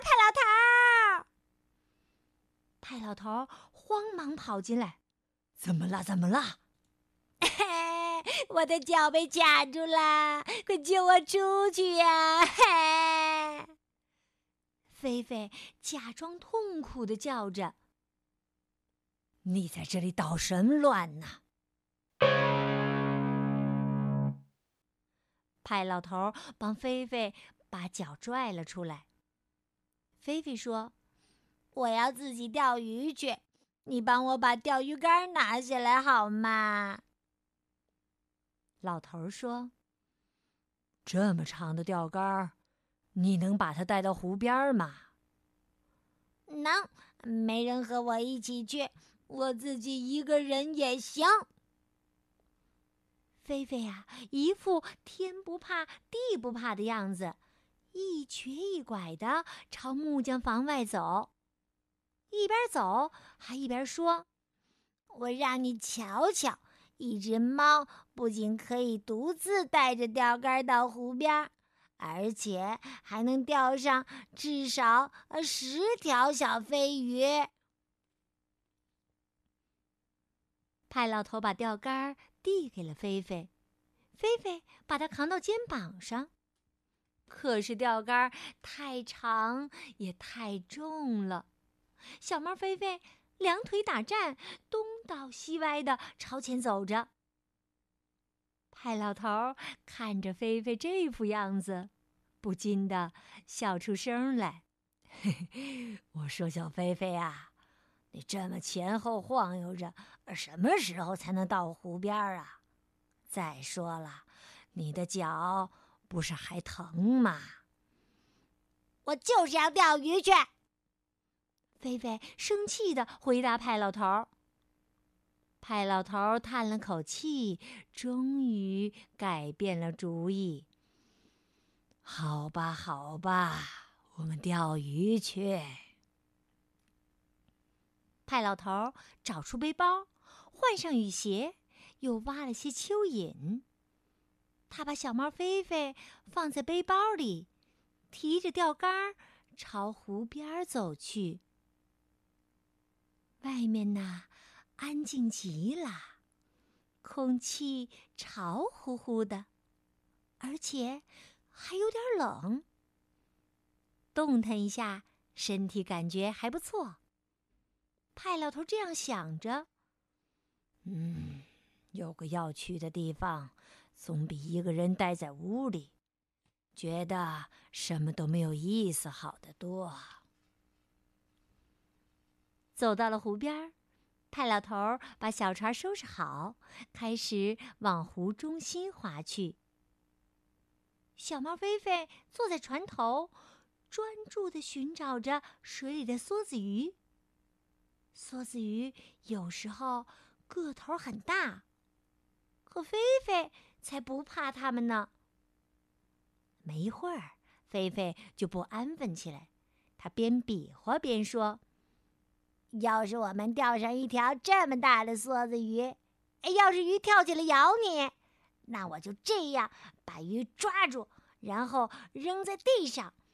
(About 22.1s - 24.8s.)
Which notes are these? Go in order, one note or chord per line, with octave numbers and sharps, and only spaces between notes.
C#2 C#3 C5 C#5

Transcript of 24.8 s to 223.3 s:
派老头帮菲菲把脚拽了出来。菲菲说：“我要自己钓鱼去，你帮我把钓鱼竿拿下来好吗？”老头说：“这么长的钓竿，你能把它带到湖边吗？”“能，没人和我一起去，我自己一个人也行。”菲菲呀，一副天不怕地不怕的样子，一瘸一拐的朝木匠房外走，一边走还一边说：“我让你瞧瞧。”一只猫不仅可以独自带着钓竿到湖边，而且还能钓上至少呃十条小飞鱼。派老头把钓竿递给了菲菲，菲菲把它扛到肩膀上，可是钓竿太长也太重了，小猫菲菲。两腿打颤，东倒西歪的朝前走着。派老头看着菲菲这副样子，不禁的笑出声来。嘿嘿，我说小菲菲啊，你这么前后晃悠着，什么时候才能到湖边啊？再说了，你的脚不是还疼吗？我就是要钓鱼去。菲菲生气的回答派老头儿。派老头儿叹了口气，终于改变了主意。好吧，好吧，我们钓鱼去。派老头儿找出背包，换上雨鞋，又挖了些蚯蚓。他把小猫菲菲放在背包里，提着钓竿朝湖边走去。外面呐，安静极了，空气潮乎乎的，而且还有点冷。动弹一下，身体感觉还不错。派老头这样想着：“嗯，有个要去的地方，总比一个人待在屋里，觉得什么都没有意思好得多。”走到了湖边，派老头把小船收拾好，开始往湖中心划去。小猫菲菲坐在船头，专注的寻找着水里的梭子鱼。梭子鱼有时候个头很大，可菲菲才不怕它们呢。没一会儿，菲菲就不安分起来，她边比划边说。要是我们钓上一条这么大的梭子鱼，哎，要是鱼跳起来咬你，那我就这样把鱼抓住，然后扔在地上，